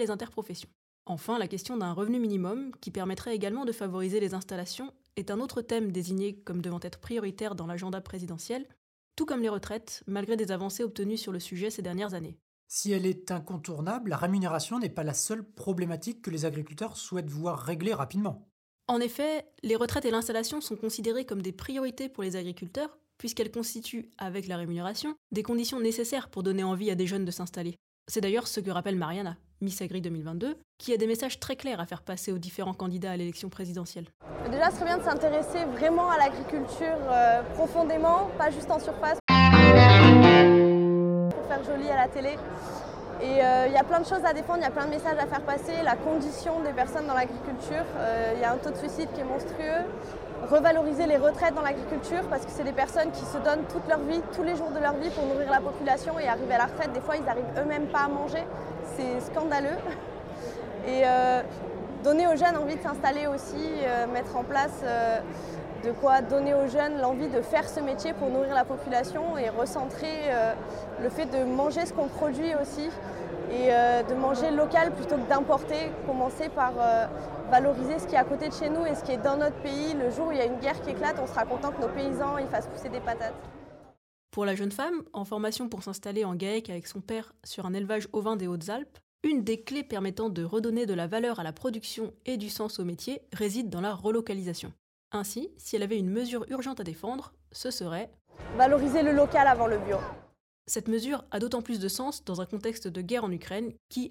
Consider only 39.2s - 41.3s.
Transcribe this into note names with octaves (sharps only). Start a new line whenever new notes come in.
F2 C4
D#3 G3 B3 C4
G#2 B3
G3
D#3 F3 B3
D3 F3